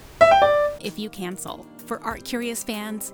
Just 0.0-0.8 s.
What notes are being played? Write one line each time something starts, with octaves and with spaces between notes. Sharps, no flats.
E5
G5
D5